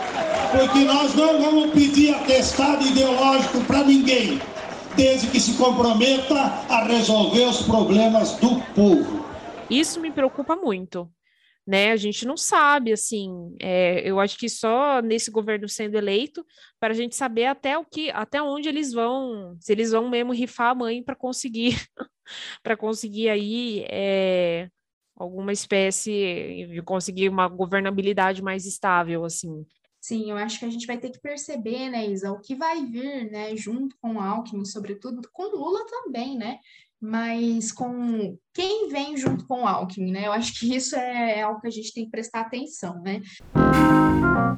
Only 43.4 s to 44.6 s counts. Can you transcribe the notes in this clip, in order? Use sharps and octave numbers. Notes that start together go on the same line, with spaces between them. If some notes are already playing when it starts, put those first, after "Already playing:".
E1 C#2 D#3 C4
D#1 D#4
G#1 D#3 G#3
C#2 F#2 D#3
C#2 C3 E3 F4
B2 F#3 A#3 C4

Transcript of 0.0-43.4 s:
Porque nós não vamos pedir atestado ideológico para ninguém, desde que se comprometa a resolver os problemas do povo. Isso me preocupa muito. Né, a gente não sabe, assim, é, eu acho que só nesse governo sendo eleito, para a gente saber até o que, até onde eles vão, se eles vão mesmo rifar a mãe para conseguir para conseguir aí é, alguma espécie de conseguir uma governabilidade mais estável, assim. Sim, eu acho que a gente vai ter que perceber, né, Isa, o que vai vir, né, junto com o Alckmin, sobretudo, com Lula também, né, mas com quem vem junto com o Alckmin, né? Eu acho que isso é algo que a gente tem que prestar atenção, né?